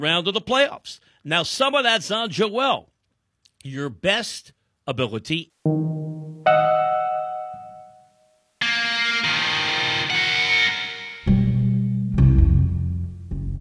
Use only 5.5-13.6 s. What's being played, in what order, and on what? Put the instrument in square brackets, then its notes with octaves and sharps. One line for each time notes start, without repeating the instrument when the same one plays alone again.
[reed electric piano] D#3
D#5 F#5 E6
[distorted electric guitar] A#3
D#3 F3
A#4 F#5
[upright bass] B2 G3
C2 G3
F2
F#1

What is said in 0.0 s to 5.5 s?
round of the playoffs. Now, some of that's on Joel. Your best ability